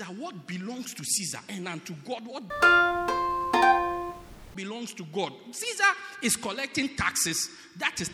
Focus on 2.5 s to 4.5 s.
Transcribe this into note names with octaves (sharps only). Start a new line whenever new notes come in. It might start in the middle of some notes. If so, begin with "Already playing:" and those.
Already playing: D5
F4 F5
C5
F4 A#5
G5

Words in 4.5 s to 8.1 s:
belongs to God. Caesar is collecting taxes. That is,